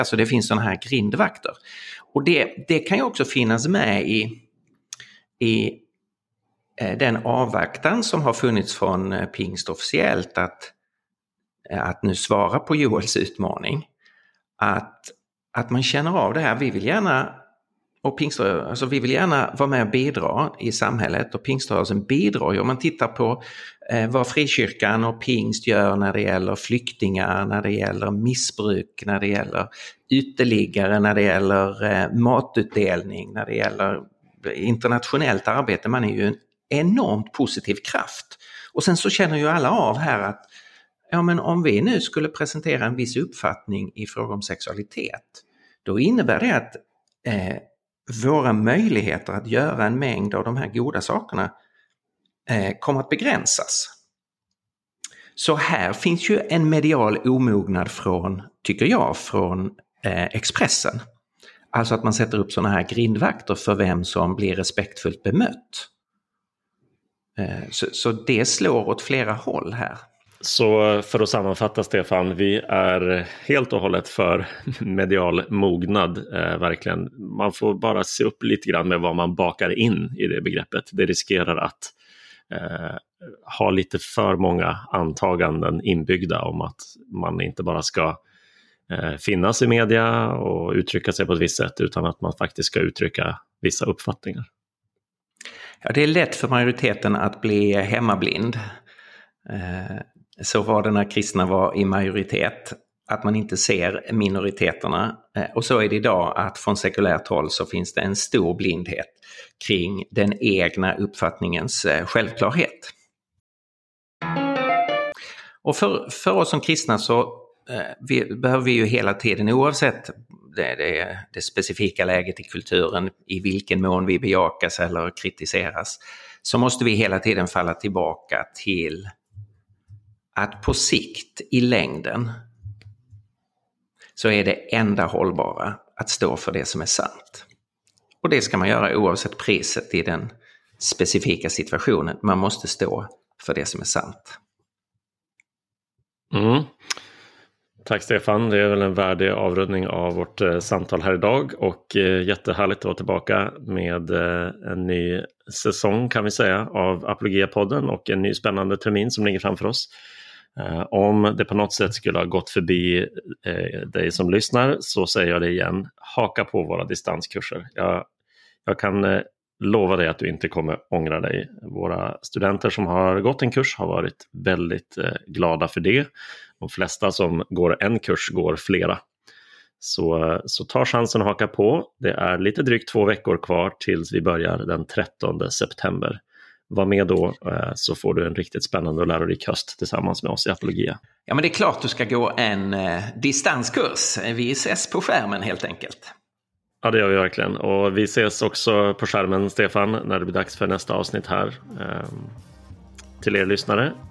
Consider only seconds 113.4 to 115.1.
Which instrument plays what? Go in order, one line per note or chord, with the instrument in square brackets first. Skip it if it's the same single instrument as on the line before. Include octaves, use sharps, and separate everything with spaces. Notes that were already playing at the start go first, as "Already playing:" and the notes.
[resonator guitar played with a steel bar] E2
C#4
C4
F5
D5